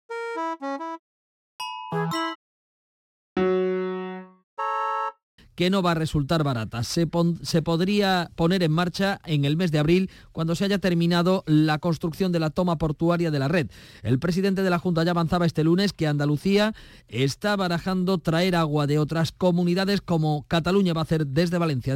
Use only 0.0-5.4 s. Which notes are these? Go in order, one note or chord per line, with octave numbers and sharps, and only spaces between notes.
A#4
E4
C#4
E4
A5 B5
E3 G#4
E4 C6 E6 B6 F#7
F#3
A4 C#5 A#5